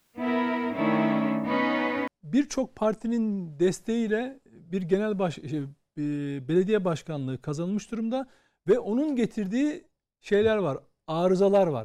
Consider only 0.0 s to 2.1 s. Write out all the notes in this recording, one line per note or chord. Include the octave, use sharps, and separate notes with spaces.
B3 E4 A#4
D#3 A3 C#4 D4 E4
B3 C#4 D#4 B4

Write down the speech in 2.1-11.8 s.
birçok partinin desteğiyle bir genel baş şey, belediye başkanlığı kazanılmış durumda ve onun getirdiği şeyler var. Arızalar var.